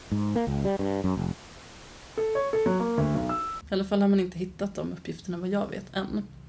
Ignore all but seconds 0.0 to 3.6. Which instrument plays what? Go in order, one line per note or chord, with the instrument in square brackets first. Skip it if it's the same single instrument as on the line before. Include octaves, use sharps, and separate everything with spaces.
[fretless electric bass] G#2
A#3
C#2
G3
G2
F#2
F1
[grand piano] A4
C#5
A4
F#3
A#3
D2
B1
E6